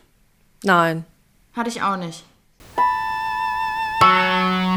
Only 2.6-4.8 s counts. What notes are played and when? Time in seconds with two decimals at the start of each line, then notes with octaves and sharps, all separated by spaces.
2.78 A5 B5
4.01 F#3 C#6 E6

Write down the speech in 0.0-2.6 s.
Nein. Hatte ich auch nicht.